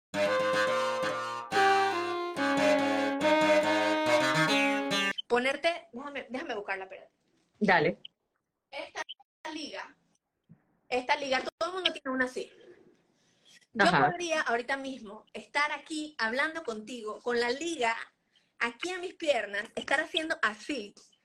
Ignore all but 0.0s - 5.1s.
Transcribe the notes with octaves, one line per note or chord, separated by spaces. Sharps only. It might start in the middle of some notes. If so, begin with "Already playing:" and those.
G2
G#2 C5
G#2
G#2
A#2
G#2
A#2
G#2 G4
F4
G#2 C#4
G2
G#2
G2 D#4
G2
G#2 D#4
A#2
C3
D#3
G#3 C#4
G3